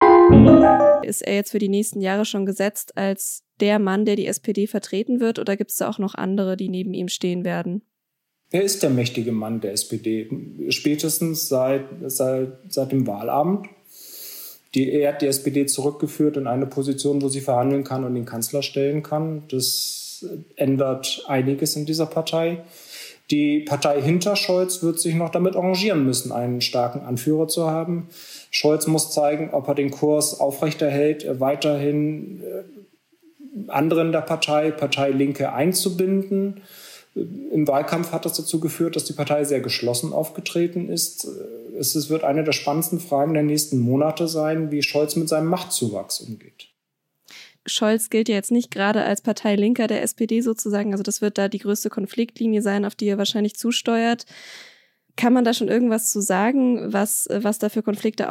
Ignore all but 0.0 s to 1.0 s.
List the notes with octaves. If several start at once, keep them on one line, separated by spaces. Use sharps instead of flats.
F4 G#4 G5 B5 C6
D#2 A#2 D#3 G#3 A3 C#4
C4 C#4 E4 D#5
D#5 G5 G#5
D5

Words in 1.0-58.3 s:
Ist er jetzt für die nächsten Jahre schon gesetzt als der Mann, der die SPD vertreten wird, oder gibt es da auch noch andere, die neben ihm stehen werden? Er ist der mächtige Mann der SPD, spätestens seit, seit, seit dem Wahlabend. Die, er hat die SPD zurückgeführt in eine Position, wo sie verhandeln kann und den Kanzler stellen kann. Das ändert einiges in dieser Partei. Die Partei hinter Scholz wird sich noch damit arrangieren müssen, einen starken Anführer zu haben. Scholz muss zeigen, ob er den Kurs aufrechterhält, weiterhin äh, anderen der Partei, Partei Linke einzubinden. Im Wahlkampf hat das dazu geführt, dass die Partei sehr geschlossen aufgetreten ist. Es wird eine der spannendsten Fragen der nächsten Monate sein, wie Scholz mit seinem Machtzuwachs umgeht. Scholz gilt ja jetzt nicht gerade als Parteilinker der SPD sozusagen. Also das wird da die größte Konfliktlinie sein, auf die er wahrscheinlich zusteuert. Kann man da schon irgendwas zu sagen, was, was da für Konflikte